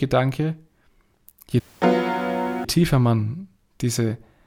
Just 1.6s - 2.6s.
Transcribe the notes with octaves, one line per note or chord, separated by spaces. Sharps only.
F#3 B3 F4